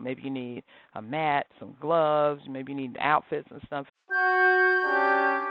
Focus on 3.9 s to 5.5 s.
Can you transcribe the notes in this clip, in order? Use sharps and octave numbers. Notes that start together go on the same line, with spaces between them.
F#4 G6
C#4 D4 G4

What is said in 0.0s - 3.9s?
Maybe you need a mat, some gloves, maybe you need outfits and stuff.